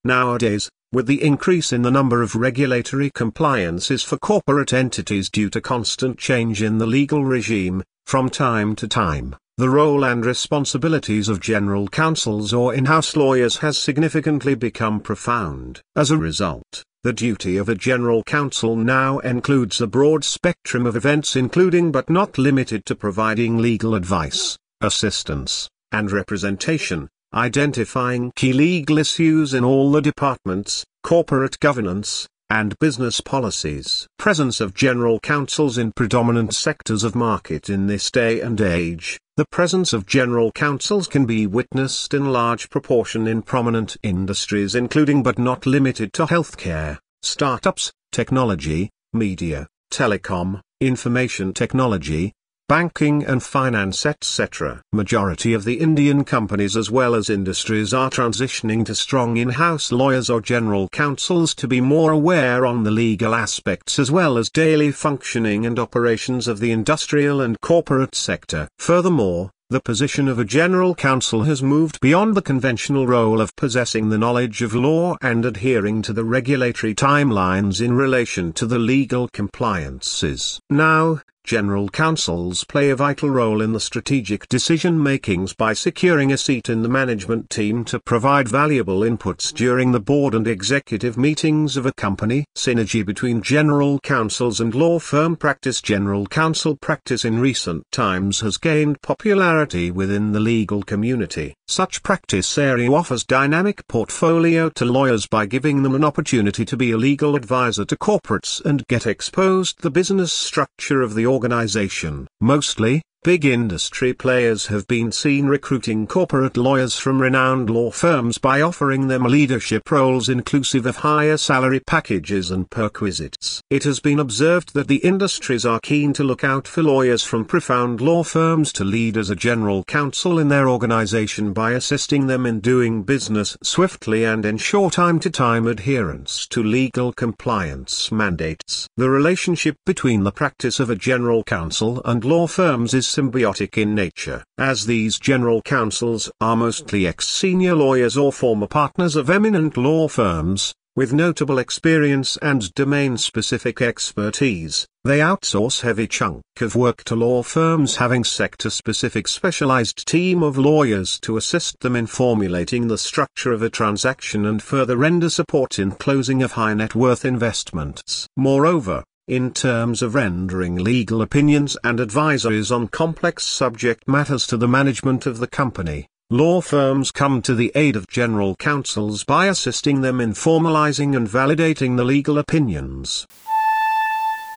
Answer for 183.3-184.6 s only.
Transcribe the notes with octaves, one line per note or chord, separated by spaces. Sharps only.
A5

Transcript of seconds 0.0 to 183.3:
Nowadays, with the increase in the number of regulatory compliances for corporate entities due to constant change in the legal regime, from time to time, the role and responsibilities of general counsels or in-house lawyers has significantly become profound. As a result, the duty of a general counsel now includes a broad spectrum of events including but not limited to providing legal advice, assistance, and representation, identifying key legal issues in all the departments, corporate governance, and business policies. Presence of general counsels in predominant sectors of market in this day and age. The presence of general counsels can be witnessed in large proportion in prominent industries including but not limited to healthcare, startups, technology, media, telecom, information technology, banking and finance etc. Majority of the Indian companies as well as industries are transitioning to strong in-house lawyers or general counsels to be more aware on the legal aspects as well as daily functioning and operations of the industrial and corporate sector. Furthermore, the position of a general counsel has moved beyond the conventional role of possessing the knowledge of law and adhering to the regulatory timelines in relation to the legal compliances. Now, General counsels play a vital role in the strategic decision-makings by securing a seat in the management team to provide valuable inputs during the board and executive meetings of a company. Synergy between general counsels and law firm practice General counsel practice in recent times has gained popularity within the legal community. Such practice area offers dynamic portfolio to lawyers by giving them an opportunity to be a legal advisor to corporates and get exposed the business structure of the organization. Mostly, Big industry players have been seen recruiting corporate lawyers from renowned law firms by offering them leadership roles inclusive of higher salary packages and perquisites. It has been observed that the industries are keen to look out for lawyers from profound law firms to lead as a general counsel in their organization by assisting them in doing business swiftly and ensure time-to-time adherence to legal compliance mandates. The relationship between the practice of a general counsel and law firms is symbiotic in nature, as these general counsels are mostly ex-senior lawyers or former partners of eminent law firms, with notable experience and domain-specific expertise, they outsource heavy chunk of work to law firms having sector-specific specialized team of lawyers to assist them in formulating the structure of a transaction and further render support in closing of high net worth investments. Moreover, in terms of rendering legal opinions and advisories on complex subject matters to the management of the company. Law firms come to the aid of general counsels by assisting them in formalizing and validating the legal opinions.